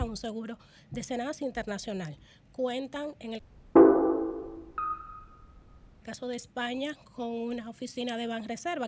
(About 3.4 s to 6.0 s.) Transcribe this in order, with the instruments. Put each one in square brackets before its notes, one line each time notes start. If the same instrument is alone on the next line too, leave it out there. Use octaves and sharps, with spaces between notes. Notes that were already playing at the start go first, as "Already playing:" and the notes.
[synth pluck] C#4 E4 F4 G4 A4 B4
D#6